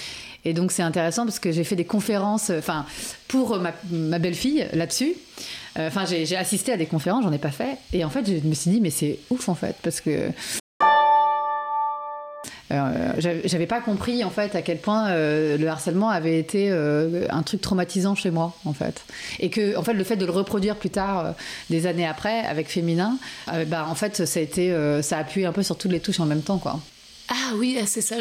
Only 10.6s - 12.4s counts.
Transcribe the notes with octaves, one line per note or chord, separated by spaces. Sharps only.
D5 A5